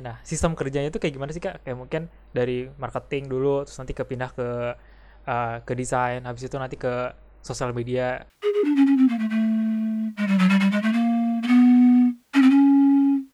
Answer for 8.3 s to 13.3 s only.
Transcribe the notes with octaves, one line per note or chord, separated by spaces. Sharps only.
G#4
G#4
D4
C#4
C#4
C4
A#3
A3
A3
G#3
G3
F#3
G3
G3
G#3
A3
A#3
A#3
B3
C#4
C4
C#4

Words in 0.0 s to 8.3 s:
Nah, sistem kerjanya itu kayak gimana sih Kak? Kayak mungkin dari marketing dulu, terus nanti kepindah ke uh, ke desain, habis itu nanti ke sosial media.